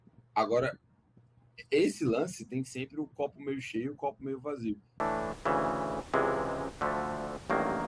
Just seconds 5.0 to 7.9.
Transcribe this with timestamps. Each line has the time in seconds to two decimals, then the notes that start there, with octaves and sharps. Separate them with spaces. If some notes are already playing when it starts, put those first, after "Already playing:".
Already playing: A2 E3 A3 D4
5.45 D2 C#3 E3
6.14 C#2 C3 E3 G#3
6.81 D2 D3 F3 A3
7.50 A1 G2 D#3 F#3 A#3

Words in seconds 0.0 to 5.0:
Agora, esse lance tem sempre o copo meio cheio e o copo meio vazio.